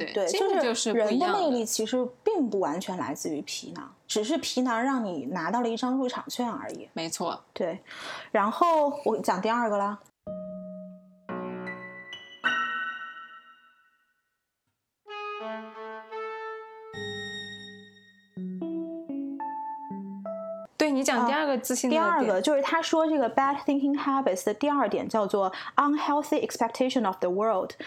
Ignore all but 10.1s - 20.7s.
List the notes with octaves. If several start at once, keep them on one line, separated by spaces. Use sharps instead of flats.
F#3 D#5
B1
B6
F#7
E6 F#6 A#6 F7
G#4
A3
A3
A4
G#1 G3 G#4 A#6
F#3
E4
C#4
A5
G3
E5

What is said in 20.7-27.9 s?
对你讲第二个自信，第二个就是他说这个 bad thinking habits 的第二点叫做 unhealthy expectation of the world，